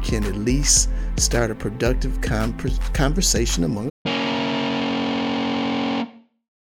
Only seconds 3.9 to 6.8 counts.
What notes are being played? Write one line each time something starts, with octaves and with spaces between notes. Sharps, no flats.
A#3 C#4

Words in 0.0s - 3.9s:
can at least start a productive conversation among